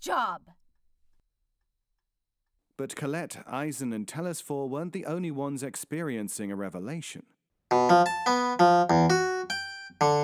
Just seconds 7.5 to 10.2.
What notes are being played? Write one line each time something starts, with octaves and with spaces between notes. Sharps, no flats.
B2
F3
A5
B3
F3
E2
F#4
G5
D3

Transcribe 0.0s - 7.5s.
job! But Colette, Eisen, and Telesphore weren't the only ones experiencing a revelation.